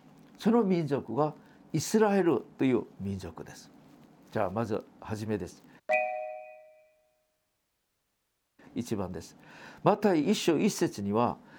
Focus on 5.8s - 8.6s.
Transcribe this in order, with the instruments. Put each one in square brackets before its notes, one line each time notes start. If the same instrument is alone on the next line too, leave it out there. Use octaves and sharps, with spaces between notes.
[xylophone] D#5 F#5 B6 D7 D#7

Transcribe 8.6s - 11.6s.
1番です。マタイ一章一節には